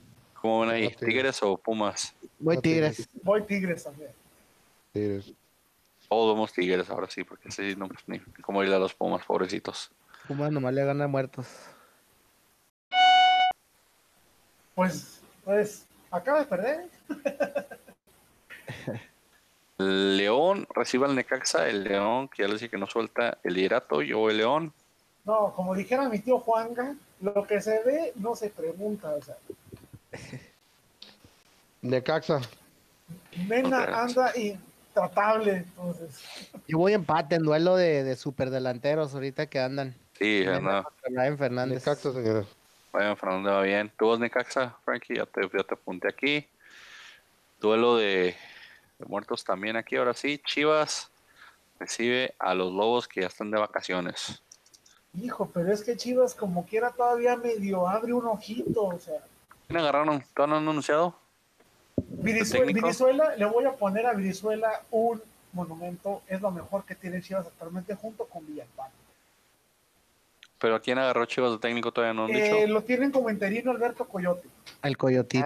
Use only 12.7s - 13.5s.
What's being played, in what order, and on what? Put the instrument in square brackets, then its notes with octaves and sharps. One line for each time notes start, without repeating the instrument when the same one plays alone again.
[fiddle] F#5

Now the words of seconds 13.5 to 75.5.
Pues, pues, acaba de perder. León recibe al Necaxa, el León, que ya les dije que no suelta el liderato, yo el León. No, como dijera mi tío Juanga, lo que se ve no se pregunta. O sea, Necaxa. Mena anda intratable. Entonces, Yo voy empate en duelo de, de superdelanteros ahorita que andan. Sí, Mena Brian Fernández. Necaxa, señores. Bueno, Fernando va bien. ¿Tú vas Necaxa, Frankie? Ya te, ya te apunté aquí. Duelo de, de muertos también aquí, ahora sí. Chivas recibe a los Lobos que ya están de vacaciones. hijo, pero es que Chivas como quiera todavía medio abre un ojito. O sea, ¿Quién agarraron? ¿Todavía no han anunciado? Virizuela, le voy a poner a Virizuela un monumento. Es lo mejor que tiene Chivas actualmente junto con Villalpán. ¿Pero a quién agarró Chivas de técnico todavía no han Eh, dicho? lo tienen como interino Alberto Coyote. El Coyotito.